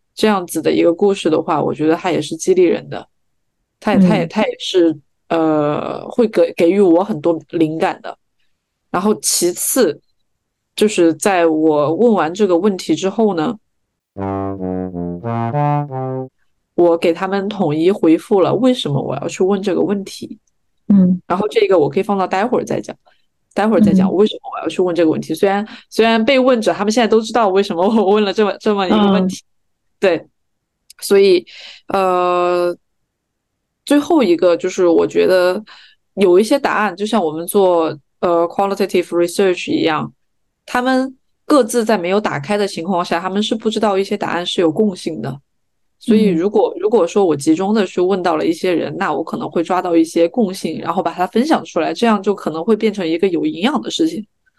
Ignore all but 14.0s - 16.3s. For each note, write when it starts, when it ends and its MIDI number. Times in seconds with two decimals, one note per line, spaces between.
14.17 14.52 43
14.58 14.85 42
14.92 15.14 41
15.23 15.49 46
15.52 15.80 50
15.90 16.21 48